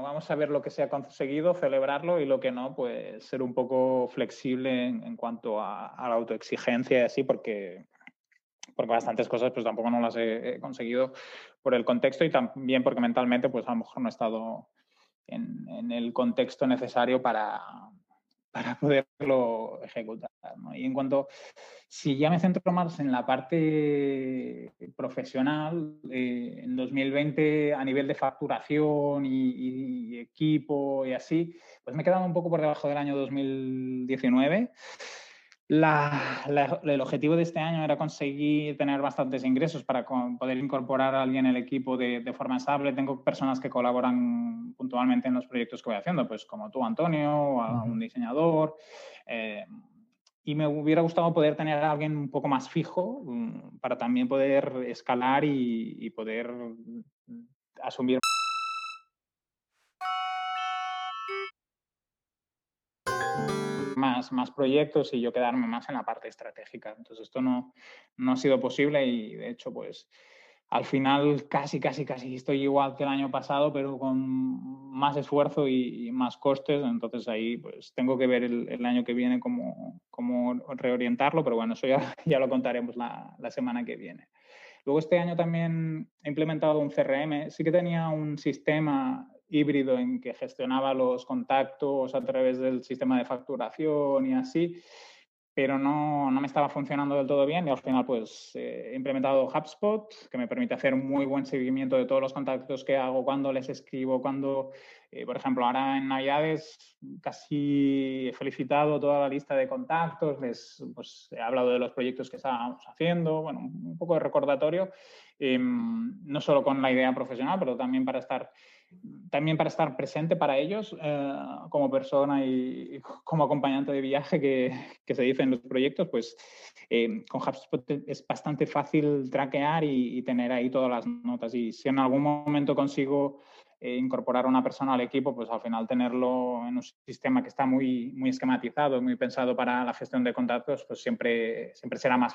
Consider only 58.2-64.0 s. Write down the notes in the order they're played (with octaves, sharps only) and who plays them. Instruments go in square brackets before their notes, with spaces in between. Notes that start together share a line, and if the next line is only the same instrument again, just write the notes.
[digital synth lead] E6
[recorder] F#5 [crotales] C#6 E6
[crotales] A6 E7 G7
[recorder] G4 [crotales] C#7
[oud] B2 B3 G4 [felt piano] F#4 F#6 [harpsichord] C5
[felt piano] A#4 G#6
D3 A3
[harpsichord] G3
[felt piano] C#4 G#4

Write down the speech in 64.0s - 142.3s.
más, más proyectos y yo quedarme más en la parte estratégica. Entonces, esto no, no ha sido posible y, de hecho, pues al final casi, casi, casi estoy igual que el año pasado, pero con más esfuerzo y, más costes. Entonces ahí pues tengo que ver el, el año que viene cómo, cómo, reorientarlo, pero bueno, eso ya, ya lo contaremos la, la, semana que viene. Luego este año también he implementado un CRM. Sí que tenía un sistema híbrido en que gestionaba los contactos a través del sistema de facturación y así pero no, no, me estaba funcionando del todo bien y al final pues eh, he implementado HubSpot, que me permite hacer un muy buen seguimiento de todos los contactos que hago, cuando les escribo, cuando, eh, por ejemplo, ahora en Navidades casi he felicitado toda la lista de contactos, les pues, he hablado de los proyectos que estábamos haciendo, bueno, un poco de recordatorio, eh, no solo con la idea profesional, pero también para estar también para estar presente para ellos eh, como persona y, como acompañante de viaje que, que, se dice en los proyectos, pues eh, con HubSpot es bastante fácil traquear y, tener ahí todas las notas. Y si en algún momento consigo eh, incorporar a una persona al equipo, pues al final tenerlo en un sistema que está muy, muy esquematizado, muy pensado para la gestión de contactos, pues siempre, siempre será más